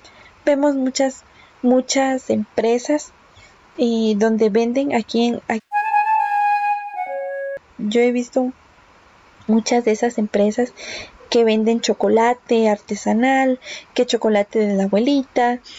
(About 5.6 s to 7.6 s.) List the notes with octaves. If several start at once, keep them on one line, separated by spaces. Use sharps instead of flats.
G#5
A5
G#5
A5
G#5
G#5
F#5
C#5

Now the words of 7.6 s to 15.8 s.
yo he visto muchas de esas empresas que venden chocolate artesanal, que chocolate de la abuelita,